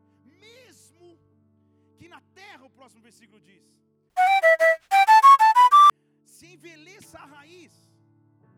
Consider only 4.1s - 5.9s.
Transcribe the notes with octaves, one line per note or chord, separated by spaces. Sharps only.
F#5
G5
E5
E5
G5
A5
C#6
A5
B5
D6